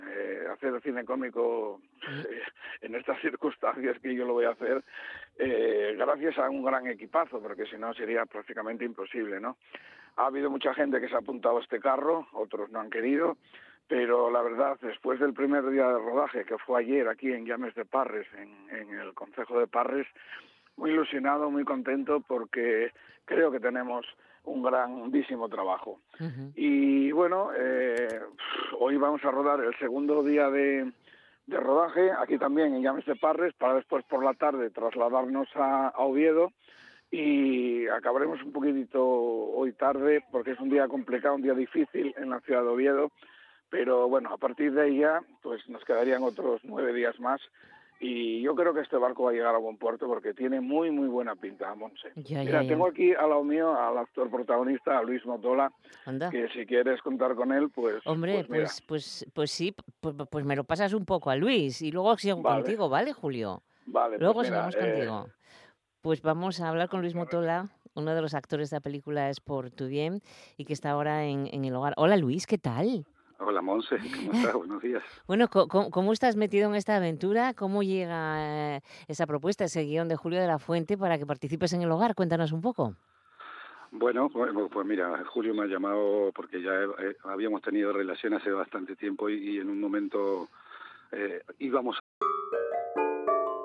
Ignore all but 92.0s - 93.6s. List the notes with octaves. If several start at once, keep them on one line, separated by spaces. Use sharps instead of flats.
G4 G#4 D#6 E6
A#4 C#5 D5
D#5 F5
D4 F#4 A4 C5 A5
G4 G#4 D#5 E5
C6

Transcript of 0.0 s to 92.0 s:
eh, hacer cine cómico eh, en estas circunstancias que yo lo voy a hacer, eh, gracias a un gran equipazo, porque si no sería prácticamente imposible, ¿no? Ha habido mucha gente que se ha apuntado a este carro, otros no han querido, pero la verdad, después del primer día de rodaje, que fue ayer aquí en Llames de Parres, en, en el Concejo de Parres, muy ilusionado, muy contento, porque creo que tenemos un grandísimo trabajo. Y bueno, eh, hoy vamos a rodar el segundo día de, de, rodaje, aquí también en Llames de Parres, para después por la tarde trasladarnos a, Oviedo y acabaremos un poquitito hoy tarde porque es un día complicado, un día difícil en la ciudad de Oviedo, pero bueno, a partir de ahí ya pues nos quedarían otros nueve días más y yo creo que este barco va a llegar a buen puerto porque tiene muy, muy buena pinta, Monse. Mira, tengo aquí al lado mío al actor protagonista, a Luis Motola, que si quieres contar con él, pues... Hombre, pues, pues, pues, pues, sí, pues, pues, me lo pasas un poco a Luis y luego sigo contigo, ¿vale, Julio? Vale, Luego pues seguimos contigo. Pues vamos a hablar con Luis Motola, uno de los actores de la película Es por tu bien y que está ahora en, en el hogar. Hola Luis, ¿qué tal? Hola Monse, ¿cómo estás? Buenos días. Bueno, ¿cómo, estás metido en esta aventura? ¿Cómo llega eh, esa propuesta, ese guion de Julio de la Fuente para que participes en el hogar? Cuéntanos un poco. Bueno, pues, mira, Julio me ha llamado porque ya habíamos tenido relación hace bastante tiempo y, en un momento eh, íbamos